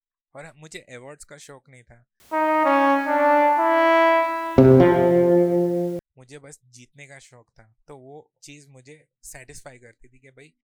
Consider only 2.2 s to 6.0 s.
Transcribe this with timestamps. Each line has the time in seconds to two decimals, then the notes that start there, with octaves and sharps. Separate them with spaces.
2.33 D#4
2.65 C#4
3.07 D4
3.59 E4
4.58 C3
4.80 F3